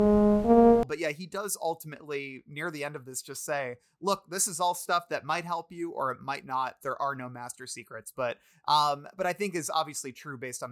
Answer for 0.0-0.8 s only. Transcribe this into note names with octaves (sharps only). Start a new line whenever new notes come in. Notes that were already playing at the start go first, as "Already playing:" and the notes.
Already playing: G#3
A#3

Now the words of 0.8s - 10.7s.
But yeah, he does ultimately near the end of this just say, look, this is all stuff that might help you or it might not. There are no master secrets, but um, but I think is obviously true based on